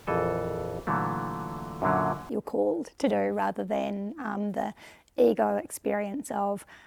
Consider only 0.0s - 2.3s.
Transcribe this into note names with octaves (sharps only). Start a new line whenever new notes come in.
A#1 F2 E3 A4 G#5
A#2 D3 E3 F#3 A3
F#2 A#2 D3 F#3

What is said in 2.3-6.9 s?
you're called to do, rather than um, the ego experience of